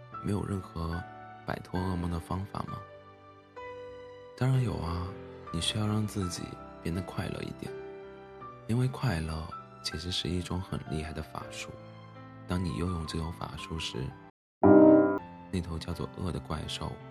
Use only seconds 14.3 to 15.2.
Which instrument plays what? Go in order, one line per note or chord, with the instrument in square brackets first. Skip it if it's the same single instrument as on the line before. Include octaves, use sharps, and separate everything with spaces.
[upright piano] G2 [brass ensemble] C3 G3 C4 D#4